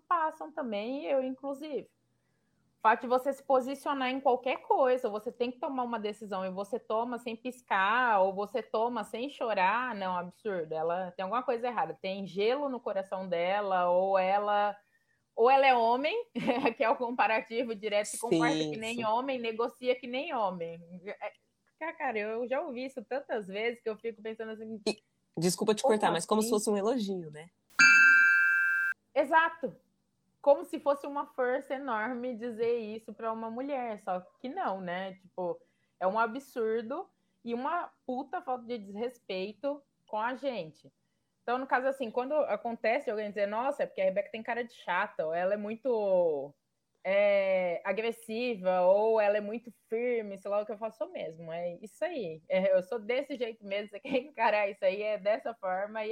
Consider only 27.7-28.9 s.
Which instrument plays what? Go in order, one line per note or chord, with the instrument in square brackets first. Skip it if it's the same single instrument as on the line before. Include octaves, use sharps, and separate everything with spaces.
[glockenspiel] F6 G6 G#6 D7 E7